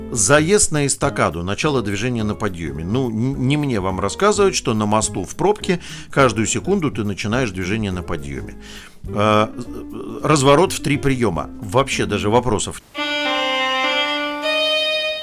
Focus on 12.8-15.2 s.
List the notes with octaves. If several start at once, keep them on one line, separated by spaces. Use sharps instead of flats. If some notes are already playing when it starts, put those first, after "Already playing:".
D4
C4
D4
D#5